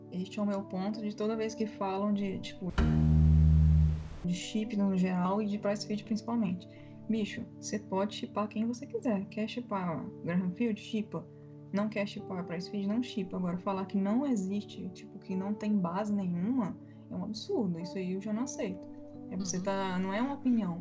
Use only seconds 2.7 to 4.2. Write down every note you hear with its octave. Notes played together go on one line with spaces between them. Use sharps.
D#2